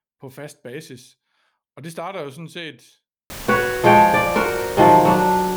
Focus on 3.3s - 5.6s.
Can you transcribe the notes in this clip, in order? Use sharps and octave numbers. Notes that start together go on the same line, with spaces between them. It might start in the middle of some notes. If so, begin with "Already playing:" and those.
F#4 B4 C#5
F3 G#3 C#5 G5
D5
F#4 A#4 C5
C3 D#3 F3 F#3
F#3 D4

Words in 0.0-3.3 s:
på fast basis. Og det starter jo sådan set